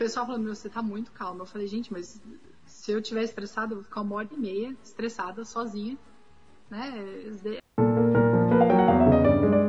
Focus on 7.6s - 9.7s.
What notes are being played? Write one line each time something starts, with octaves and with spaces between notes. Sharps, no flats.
A#2 A4
A#3
A#2 A#4
F3
A#3 B4
F5
F#3 G5
F#5
E2 F5
E5
C#3
D#5
G2 D5
G#3
D5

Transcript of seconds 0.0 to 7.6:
o pessoal falando, meu, você tá muito calmo. Eu falei, gente, mas se eu tiver estressado, eu vou ficar uma hora e meia estressada, sozinha. Né?